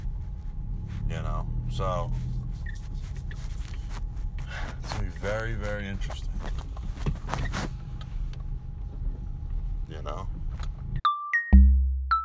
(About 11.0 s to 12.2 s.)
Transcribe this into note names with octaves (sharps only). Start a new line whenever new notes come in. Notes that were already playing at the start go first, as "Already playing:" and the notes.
D6
A#6
C2
E6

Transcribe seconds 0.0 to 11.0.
You know, so it's gonna be very, very interesting. You know,